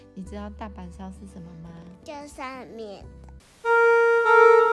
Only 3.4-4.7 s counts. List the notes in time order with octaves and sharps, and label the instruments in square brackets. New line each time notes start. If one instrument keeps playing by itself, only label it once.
[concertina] A#4
A4 A#4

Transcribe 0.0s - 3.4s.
你知道大阪烧是什么吗？就上面的。